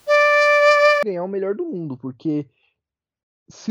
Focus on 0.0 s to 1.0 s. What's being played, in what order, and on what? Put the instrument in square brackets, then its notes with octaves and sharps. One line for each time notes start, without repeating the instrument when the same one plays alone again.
[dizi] D5